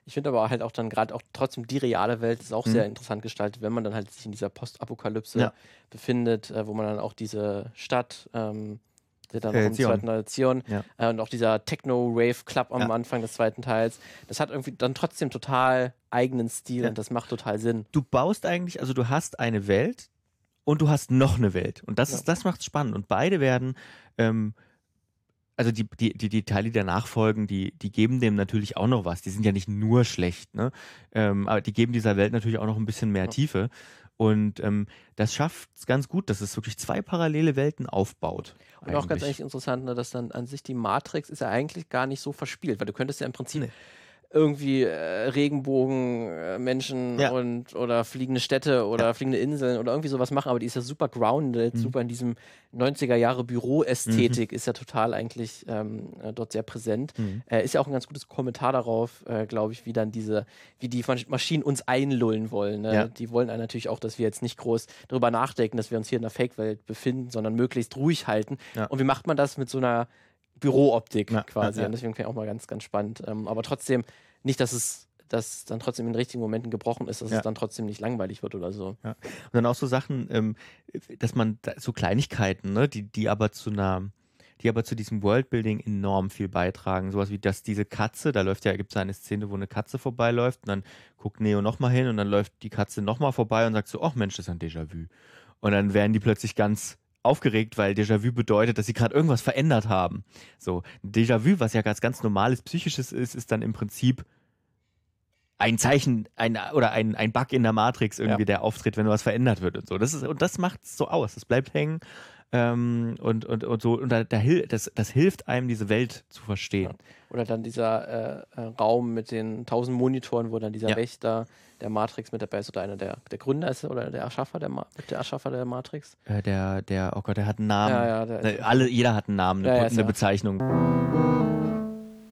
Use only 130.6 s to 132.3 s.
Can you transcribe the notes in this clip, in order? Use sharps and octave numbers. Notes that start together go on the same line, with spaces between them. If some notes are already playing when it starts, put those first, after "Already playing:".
Already playing: C3
E2 B3
D#3 B3
A3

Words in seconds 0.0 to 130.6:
Ich finde aber halt auch dann gerade auch trotzdem die reale Welt ist auch Mhm. sehr interessant gestaltet, wenn man dann halt sich in dieser Postapokalypse Ja. befindet, äh, wo man dann auch diese Stadt, ähm, der dann Äh, im zweiten Teil Zion Ja. äh, und auch dieser Techno-Rave-Club am Ja. Anfang des zweiten Teils, das hat irgendwie dann trotzdem total eigenen Stil Ja. und das macht total Sinn. Du baust eigentlich, also du hast eine Welt und du hast noch eine Welt. Und das ist, das macht's spannend. Und beide werden, ähm, also die, die, die, die Teile der Nachfolgen, die, die geben dem natürlich auch noch was. Die sind ja nicht nur schlecht, ne? Ähm, aber die geben dieser Welt natürlich auch noch ein bisschen mehr Ja. Tiefe. Und ähm, das schafft es ganz gut, dass es wirklich zwei parallele Welten aufbaut. Und auch ganz eigentlich interessant, ne, dass dann an sich die Matrix ist ja eigentlich gar nicht so verspielt, weil du könntest ja im Prinzip Nee. Irgendwie äh, Regenbogen, äh, Menschen Ja. und oder fliegende Städte oder fliegende Inseln oder irgendwie sowas machen, aber die ist ja super grounded, Mhm. super in diesem 90er Jahre Büroästhetik, ist ja total eigentlich ähm, äh, dort sehr präsent. Mhm. Äh, ist ja auch ein ganz gutes Kommentar darauf, äh, glaube ich, wie dann diese, wie die Masch- Maschinen uns einlullen wollen. Ne? Ja. Die wollen einen natürlich auch, dass wir jetzt nicht groß darüber nachdenken, dass wir uns hier in einer Fake-Welt befinden, sondern möglichst ruhig halten. Ja. Und wie macht man das mit so einer Bürooptik Ja, quasi? ja, ja. Und deswegen finde ich auch mal ganz, ganz spannend. Ähm, aber trotzdem, nicht, dass es dass dann trotzdem in den richtigen Momenten gebrochen ist, dass Ja. es dann trotzdem nicht langweilig wird oder so. Ja. Und dann auch so Sachen, ähm, dass man da, so Kleinigkeiten, ne, die, die aber zu einer, die aber zu diesem Worldbuilding enorm viel beitragen. Sowas wie, dass diese Katze, da läuft ja, gibt es eine Szene, wo eine Katze vorbeiläuft und dann guckt Neo nochmal hin und dann läuft die Katze nochmal vorbei und sagt so, ach Mensch, das ist ein Déjà-vu. Und dann werden die plötzlich ganz aufgeregt, weil Déjà-vu bedeutet, dass sie gerade irgendwas verändert haben. So, Déjà-vu, was ja ganz, ganz normales Psychisches ist, ist dann im Prinzip ein Zeichen ein, oder ein, ein Bug in der Matrix irgendwie, Ja. der auftritt, wenn was verändert wird und so. Das ist, und das macht es so aus. Das bleibt hängen. Ähm, und, und, und so, und da, da das, das hilft einem, diese Welt zu verstehen. Oder dann dieser äh, äh, Raum mit den tausend Monitoren, wo dann dieser Ja. Wächter der Matrix mit dabei ist oder einer der, der Gründer ist oder der Erschaffer der, Ma der Erschaffer der Matrix. Äh, der, der, oh Gott, der hat einen Namen. Ja, ja, der- Ne, Alle, jeder hat einen Namen, eine, Ja, ja, eine ja- Bezeichnung